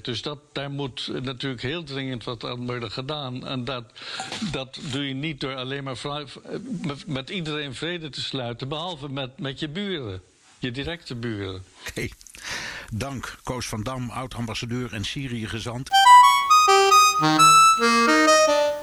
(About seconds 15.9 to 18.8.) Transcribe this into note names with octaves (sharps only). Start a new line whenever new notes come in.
G5
B5
C#6
D#6
G4
D#6
D#3
E6
A#3
D#4
D#5
D4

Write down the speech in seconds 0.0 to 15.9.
Dus dat, daar moet natuurlijk heel dringend wat aan worden gedaan. En dat, dat doe je niet door alleen maar met iedereen vrede te sluiten, behalve met, met je buren, je directe buren. Oké. Dank Koos van Dam, oud-ambassadeur en Syrië-gezant...